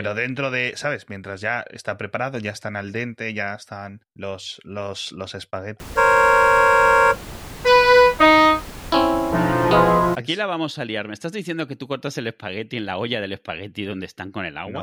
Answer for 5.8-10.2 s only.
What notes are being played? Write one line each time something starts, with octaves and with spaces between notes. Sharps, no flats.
A#4 C5 C#5
B4
D#4
C4 C#4 E4
B2 F3 A3 D4 D#4
G#3 B3 E4 F4 G#4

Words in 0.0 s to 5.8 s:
pero dentro de, ¿sabes? Mientras ya está preparado, ya están al dente, ya están los, los, los espaguetis.